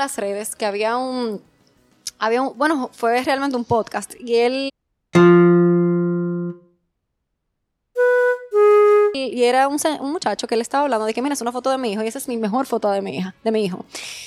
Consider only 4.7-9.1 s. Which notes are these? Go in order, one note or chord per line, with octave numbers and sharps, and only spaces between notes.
F3
B4
G#4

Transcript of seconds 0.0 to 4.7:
las redes que había un, había un, bueno, fue realmente un podcast y él,